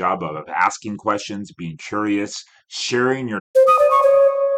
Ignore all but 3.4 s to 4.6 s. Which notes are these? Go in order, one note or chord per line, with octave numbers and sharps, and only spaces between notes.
C5
D#6
D5
C#6
C#5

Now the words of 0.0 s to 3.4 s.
job of, of asking questions, being curious, sharing your